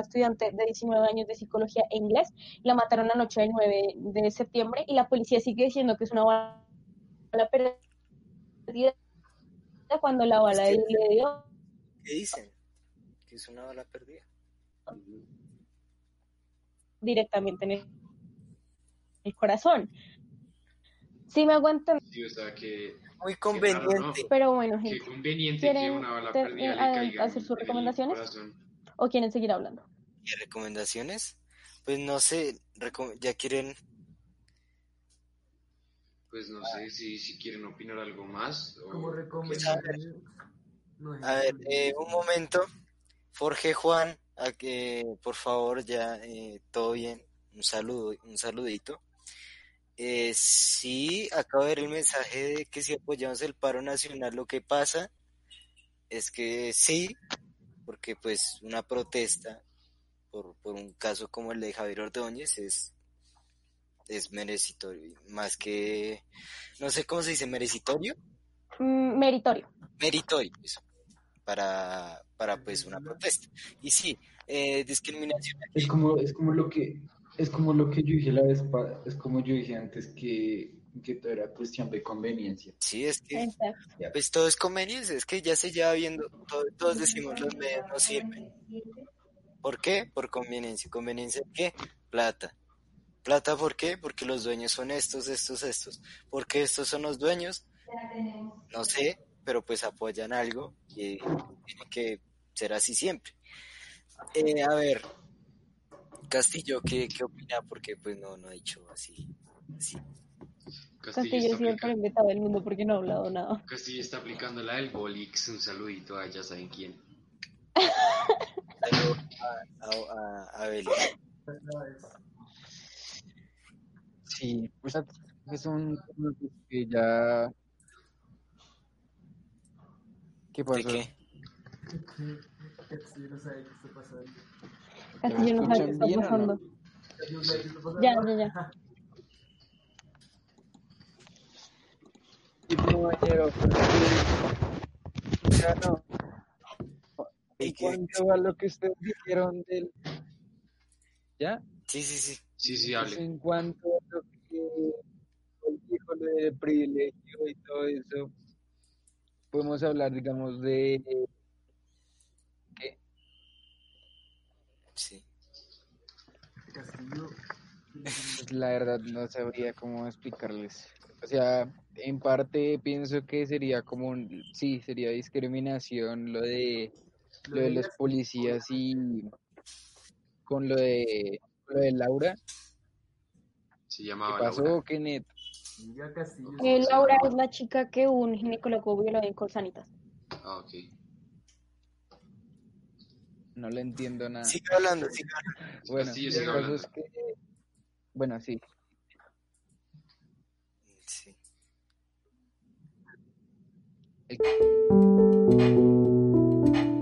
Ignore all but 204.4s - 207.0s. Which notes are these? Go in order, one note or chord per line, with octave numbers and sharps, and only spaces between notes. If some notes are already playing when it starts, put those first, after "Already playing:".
Already playing: A4
A4
G3
A4
B2
B2
B2
E4
D4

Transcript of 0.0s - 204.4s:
estudiante de 19 años de psicología e inglés. La mataron la noche del 9 de septiembre y la policía sigue diciendo que es una bala perdida cuando la bala ¿Qué? le dio. ¿Qué dicen? Que es una bala perdida. directamente en el, el corazón. Sí me aguantan, Sí, o sea que. Muy qué conveniente. pero bueno, Qué gente. conveniente que ¿Quieren una bala ter- perdida eh, le a- caiga hacer sus recomendaciones? ¿O quieren seguir hablando? ¿Qué recomendaciones? Pues no sé, ya quieren... Pues no sé si, si quieren opinar algo más. O... Como recomendaciones. No A ver, eh, un momento. Jorge Juan, a que por favor ya eh, todo bien. Un saludo, un saludito. Eh, sí, acabo de ver el mensaje de que si apoyamos el paro nacional, lo que pasa es que sí, porque pues una protesta por, por un caso como el de Javier Ordóñez es, es meritorio, más que, no sé cómo se dice, meritorio, Mm, meritorio. meritorio, eso, para, para pues una protesta. Y sí, eh, discriminación Es como, es como lo que, es como lo que yo dije la vez, es como yo dije antes que, que todo era cuestión de conveniencia. Sí, es que pues todo es conveniencia, es que ya se lleva viendo, todo- todos decimos los medios no sirven. ¿Por qué? Por conveniencia. ¿Conveniencia de qué? Plata. ¿Plata por qué? Porque los dueños son estos, estos, estos. ¿Por qué estos son los dueños? No sé, pero pues apoyan algo y tiene que ser así siempre. Eh, a ver, Castillo, ¿qué, qué opina? Porque pues no, no ha dicho así. así. Castillo, Castillo está siempre aplicando, inventado del mundo porque no ha hablado nada. Castillo está aplicando la del Bolix. Un saludito a ya saben quién. A, a, a, a Beli. Sí, pues es un que ya... ¿Qué ¿De pasó? qué? Sí, no sabe qué está pasando. Castillo no sabe qué está bien pasando. Ya, ya, ya. Sí, compañero, ya no. ¿Y cuanto a lo que ustedes dijeron del... ¿Ya? Sí, sí, sí. Sí, sí, Pues hable. en cuanto a lo que él dijo lo del privilegio y todo eso, podemos hablar, digamos, de que Sí. Castillo. pues, la verdad no sabría cómo explicarles. O sea, en parte pienso que sería como un, sí, sería discriminación lo de lo de los policías y con lo de lo de Laura. Se ¿Qué llamaba pasó, Laura. Kenneth? Eh, Laura es la chica que un ginecólogo violó en Colsanitas. Ah, ok. No le entiendo nada. Sigue hablando, sigue hablando. Bueno, Castillo el sigue caso hablando. es que, bueno, sí, Sí. el